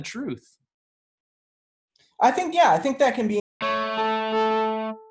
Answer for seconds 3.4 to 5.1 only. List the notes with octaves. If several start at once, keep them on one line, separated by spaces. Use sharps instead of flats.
A3 C#5
A4
A4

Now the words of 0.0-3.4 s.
the truth. I think yeah, I think that can be